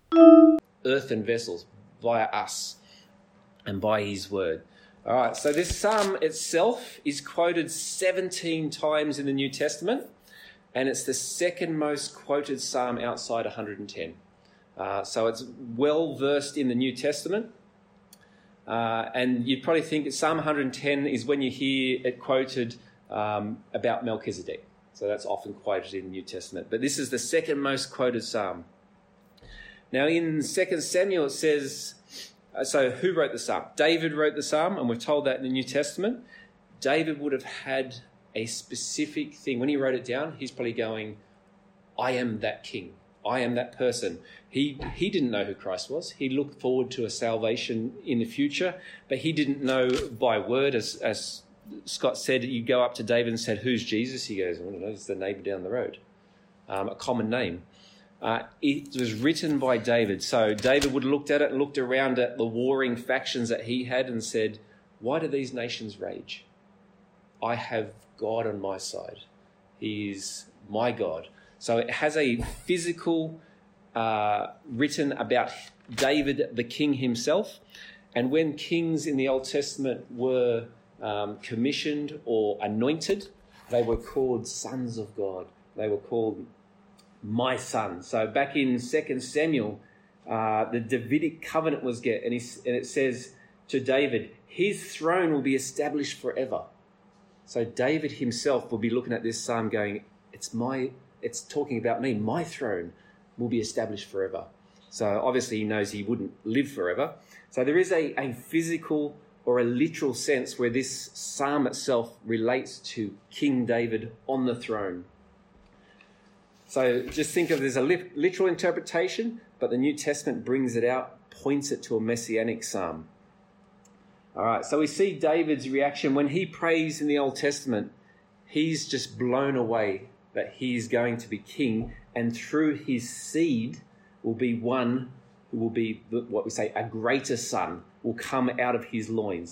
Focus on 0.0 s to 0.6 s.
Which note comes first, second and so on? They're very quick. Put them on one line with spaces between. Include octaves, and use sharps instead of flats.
E4 E5 D#4